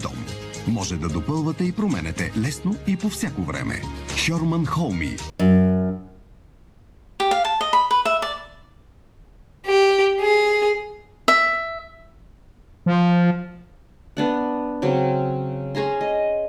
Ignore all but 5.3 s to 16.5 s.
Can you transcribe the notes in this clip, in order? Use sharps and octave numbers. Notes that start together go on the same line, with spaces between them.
F#2
G4
F5
A5
D#5
B5
B4
E5
D5
G4
G#4
E5
F3
B3 D4 F#5
C#3 F#3 C4
C#4 G#4 A#5 C6
D#5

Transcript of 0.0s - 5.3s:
дом. Може да допълвате и променете лесно и по всяко време. Хьорман Холми–